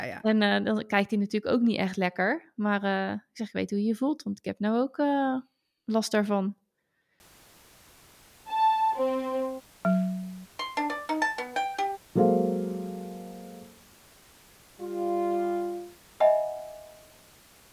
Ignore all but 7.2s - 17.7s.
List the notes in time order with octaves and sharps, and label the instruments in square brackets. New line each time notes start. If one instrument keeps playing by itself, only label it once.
[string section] A5
C4
[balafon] F#3
[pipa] C6
D4
D5
D#4
A5
B3
G5
G4
[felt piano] F#3 G#3 A#3 A4 C5 F5
[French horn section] G3 F4
[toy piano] D#5 E5 F#5 G#5 B5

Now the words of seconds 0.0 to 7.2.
ja. En eh, dan kijkt hij natuurlijk ook niet echt lekker. Maar eh, ik zeg, ik weet hoe je je voelt. Want ik heb nou ook eh, last daarvan.